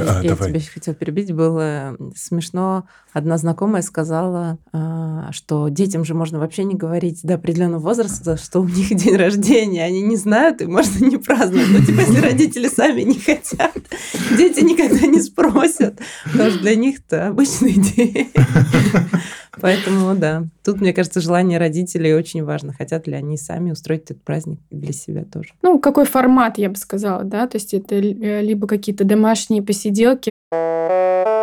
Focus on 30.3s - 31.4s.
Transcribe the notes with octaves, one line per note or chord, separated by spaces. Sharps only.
E3
F#3
A3